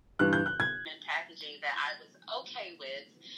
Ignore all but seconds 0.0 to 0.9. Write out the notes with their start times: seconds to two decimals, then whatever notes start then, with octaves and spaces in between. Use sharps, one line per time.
0.19 G2 E3 F#6
0.33 G6
0.46 F#6
0.60 G#6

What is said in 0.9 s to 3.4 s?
in packaging that I was okay with